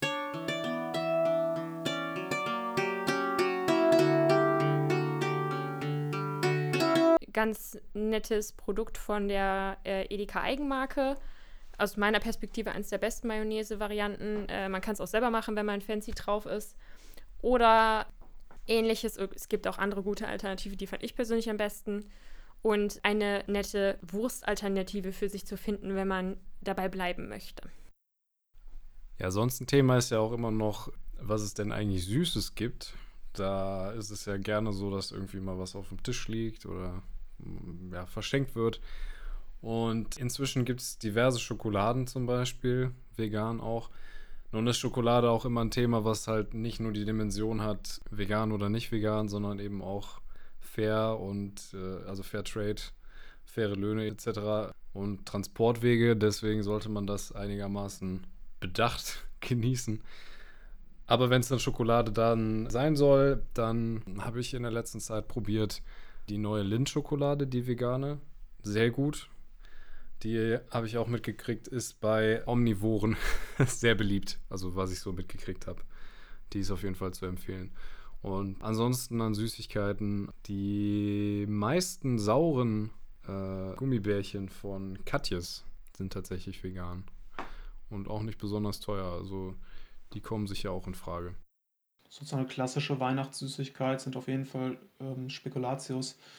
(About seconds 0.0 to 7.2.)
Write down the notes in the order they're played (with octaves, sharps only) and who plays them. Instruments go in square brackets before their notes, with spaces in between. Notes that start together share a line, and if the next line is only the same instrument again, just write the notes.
[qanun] D4 C#5
E3
D5
B3
E3 E5
D4
E3
C#4 D5
F#3
D5
A#3
F#3 G4
C#4 G4
F#3 F#4
A#3 E4
E4
D3 F#4
G3 G4
D3
A#3 F#4
D3 G4
C#4
D3
G3
D3 F#4
C#4 F#4
E4
E4